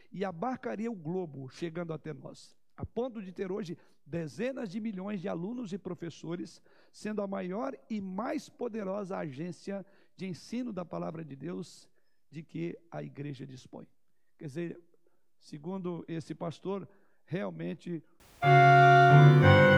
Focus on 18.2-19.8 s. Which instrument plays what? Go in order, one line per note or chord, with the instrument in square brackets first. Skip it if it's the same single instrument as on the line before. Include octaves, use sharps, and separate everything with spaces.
[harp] C#3 [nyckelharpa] F#4 D6 [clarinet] F5
[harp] D3 B3 F4
[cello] G2 [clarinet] C5 [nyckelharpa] F#5